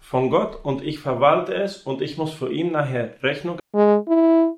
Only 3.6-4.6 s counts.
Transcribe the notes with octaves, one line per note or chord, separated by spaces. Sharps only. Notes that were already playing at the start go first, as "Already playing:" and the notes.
G#3
E4